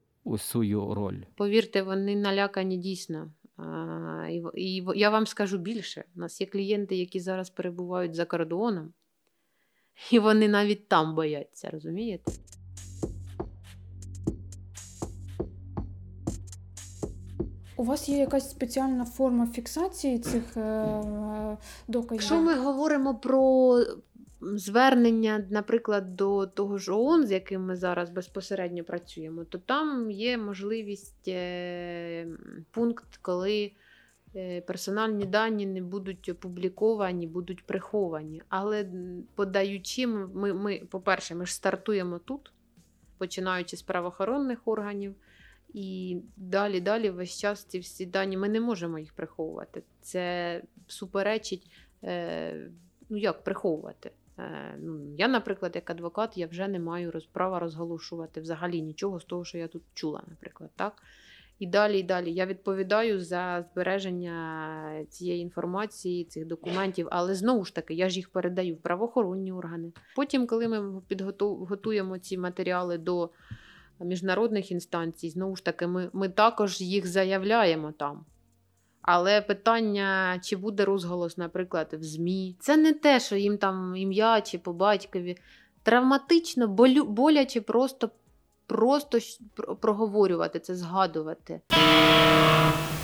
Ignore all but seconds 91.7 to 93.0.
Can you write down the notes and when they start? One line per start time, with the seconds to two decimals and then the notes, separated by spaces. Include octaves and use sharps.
91.73 D#3 E4